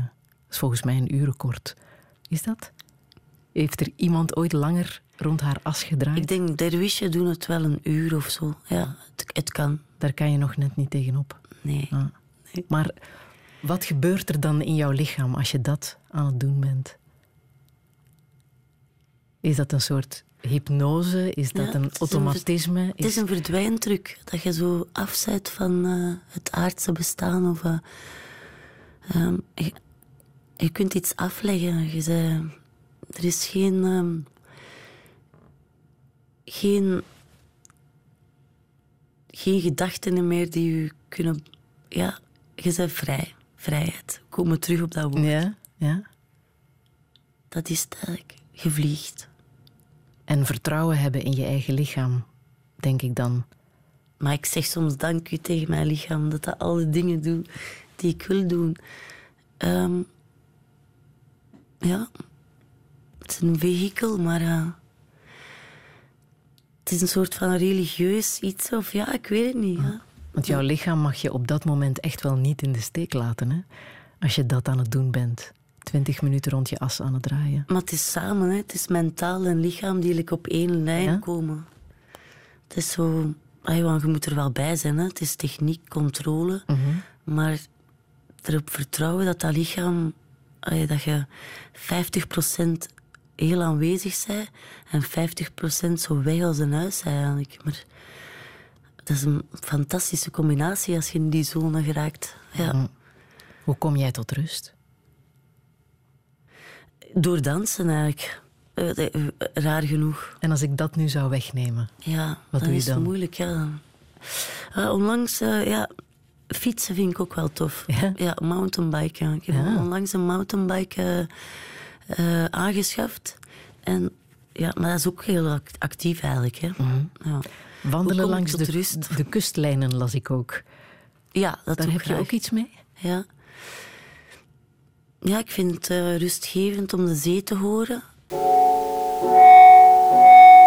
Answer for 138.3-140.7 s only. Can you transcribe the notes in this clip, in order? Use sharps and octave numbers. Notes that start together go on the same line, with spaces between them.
F#3 A3 C#4 G#4
F#3 B3 F#4 A4
F#3 B3 D4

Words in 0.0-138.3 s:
Dat is volgens mij een urenkort. Is dat? Heeft er iemand ooit langer rond haar as gedraaid? Ik denk, derwisje doen het wel een uur of zo. Ja, het, het kan. Daar kan je nog net niet tegenop. Nee. Ah. nee. Maar wat gebeurt er dan in jouw lichaam als je dat aan het doen bent? Is dat een soort hypnose? Is dat ja, een automatisme? Het is een verdwijntruc. Dat je zo afzet van uh, het aardse bestaan. Of, uh, um, je, je, kunt iets afleggen. Je zei, er is geen... Um, geen, geen gedachten meer die je kunnen. Ja, je bent vrij. Vrijheid. Komen terug op dat woord. Ja, ja. Dat is. Je vliegt. En vertrouwen hebben in je eigen lichaam, denk ik dan. Maar ik zeg soms dank u tegen mijn lichaam dat dat alle dingen doet die ik wil doen. Um, ja, het is een vehikel, maar. Uh, het is een soort van religieus iets, of ja, ik weet het niet. Ja. Want jouw lichaam mag je op dat moment echt wel niet in de steek laten, hè? Als je dat aan het doen bent. Twintig minuten rond je as aan het draaien. Maar het is samen, hè? het is mentaal en lichaam die op één lijn ja? komen. Het is zo, je moet er wel bij zijn, hè? het is techniek, controle, -huh. maar erop vertrouwen dat dat lichaam, dat je 50% heel aanwezig zijn en 50% zo weg als een huis eigenlijk. Maar dat is een fantastische combinatie als je in die zone geraakt. Ja. Mm. Hoe kom jij tot rust? Door dansen eigenlijk. Uh, raar genoeg. En als ik dat nu zou wegnemen, ja, wat doe je is dan? het moeilijk. Ja. Uh, onlangs, uh, ja, fietsen vind ik ook wel tof. Ja, ja mountainbiken. Ik heb Ja. onlangs een mountainbike uh, aangeschaft. En, ja, maar dat is ook heel act- actief eigenlijk. Hè. Mhm. Ja. Wandelen langs de, rust? de kustlijnen las ik ook. ja, dat Daar heb je ook iets mee? Ja. Ja, ik vind het eh, rustgevend om de zee te horen.